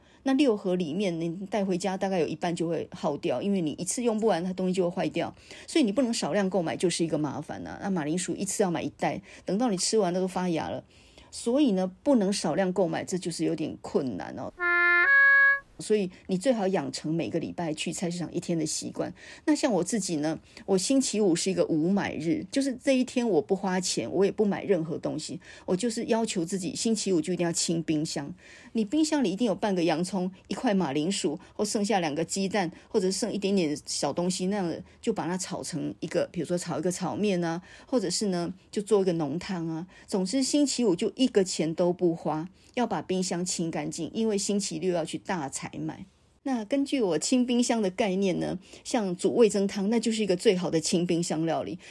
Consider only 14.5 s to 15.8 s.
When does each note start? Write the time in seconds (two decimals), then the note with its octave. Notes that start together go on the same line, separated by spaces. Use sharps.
14.60 F4
15.05 C#5